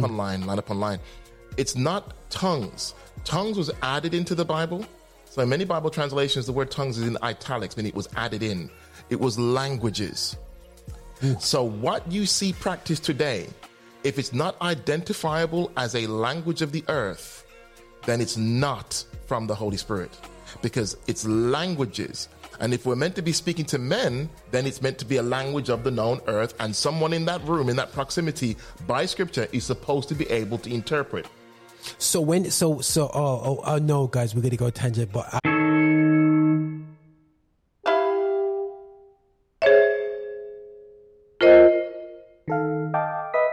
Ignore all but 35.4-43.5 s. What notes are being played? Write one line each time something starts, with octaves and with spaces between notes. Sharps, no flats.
D#3 A4 C#5
E4 G4 F5
G#4 C5 C#5 E5
F4 A#4 C5 D#5
D#3 A4 F5
D#5 F5 G5 A5 D6
B4 D#5 E5 D#6 B6